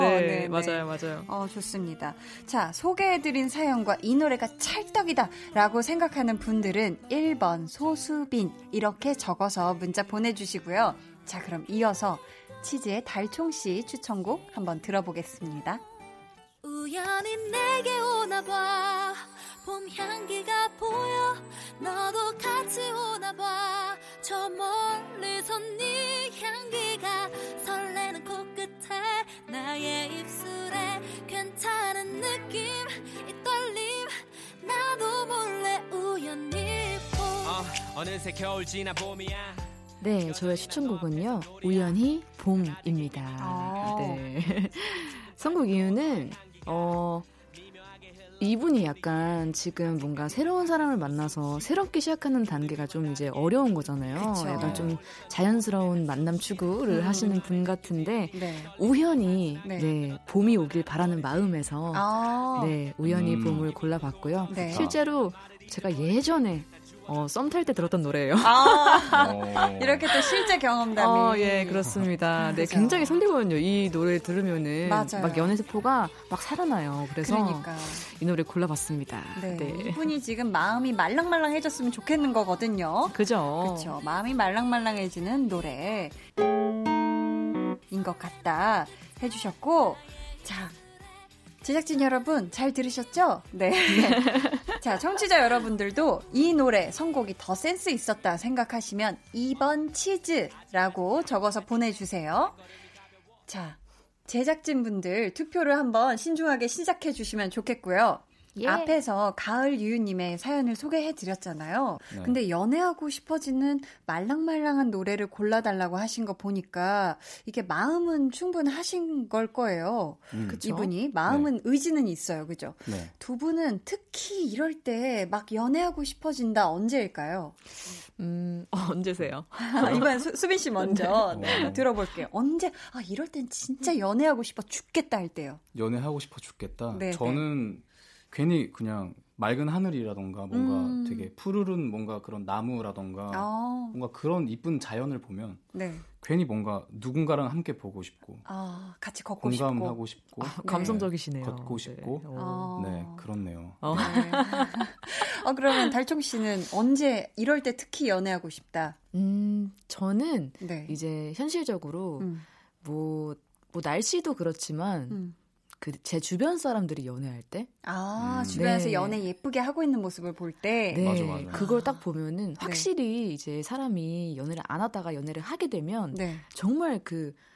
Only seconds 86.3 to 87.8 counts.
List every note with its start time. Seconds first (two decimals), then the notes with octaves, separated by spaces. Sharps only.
86.37 A3 G#4 C#5 G5
86.86 D#4
87.55 F#3 B3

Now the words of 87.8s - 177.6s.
것 같다 해주셨고, 자, 제작진 여러분 잘 들으셨죠? 네. 자, 청취자 여러분들도 이 노래 선곡이 더 센스 있었다 생각하시면 2번 치즈라고 적어서 보내주세요. 자, 제작진 분들 투표를 한번 신중하게 시작해 주시면 좋겠고요. 예. 앞에서 가을 유유님의 사연을 소개해 드렸잖아요. 네. 근데 연애하고 싶어지는 말랑말랑한 노래를 골라달라고 하신 거 보니까 이게 마음은 충분하신 걸 거예요. 음. 그쵸? 이분이 마음은 의지는 있어요, 그죠? 네. 두 분은 특히 이럴 때 막 연애하고 싶어진다 언제일까요? 음, 어, 언제세요? 이번 수, 수빈 씨 먼저 네. 들어볼게요. 언제 아 이럴 땐 진짜 연애하고 싶어 죽겠다 할 때요. 연애하고 싶어 죽겠다. 네, 저는 괜히 그냥 맑은 하늘이라던가 뭔가 음. 되게 푸르른 뭔가 그런 나무라던가 아, 뭔가 그런 이쁜 자연을 보면 네. 괜히 뭔가 누군가랑 함께 보고 싶고 아 같이 걷고 싶고. 공감하고 싶고 아, 감성적이시네요. 걷고 싶고. 네. 어. 네 그렇네요. 어. 네. 어, 그러면 달총 씨는 언제 이럴 때 특히 연애하고 싶다. 음, 저는 네. 이제 현실적으로 음, 뭐, 뭐 날씨도 그렇지만 음. 그 제 주변 사람들이 연애할 때 아, 음. 주변에서 네. 연애 예쁘게 하고 있는 모습을 볼 때. 네, 맞아, 맞아. 그걸 딱 보면은 확실히 이제 사람이 연애를 안 하다가 연애를 하게 되면 네. 정말 그